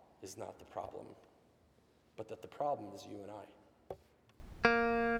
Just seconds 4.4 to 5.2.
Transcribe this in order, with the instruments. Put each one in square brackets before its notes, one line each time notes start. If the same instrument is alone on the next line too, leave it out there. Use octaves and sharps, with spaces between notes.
[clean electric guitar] A#3